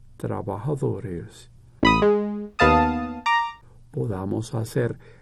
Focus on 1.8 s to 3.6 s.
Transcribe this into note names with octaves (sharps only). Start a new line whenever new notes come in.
A1 B5 D#6
G#3
D#2 B3 F5 A5 D#6
A#5 D6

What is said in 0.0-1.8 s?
trabajadores